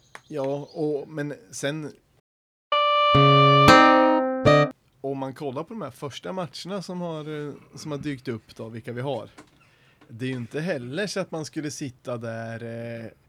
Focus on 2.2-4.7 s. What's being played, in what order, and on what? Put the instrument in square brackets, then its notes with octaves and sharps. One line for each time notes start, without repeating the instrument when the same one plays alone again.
[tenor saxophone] D5
[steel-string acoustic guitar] C#3
[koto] C4 [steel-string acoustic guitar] D#4
[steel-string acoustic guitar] D3 D5 D#5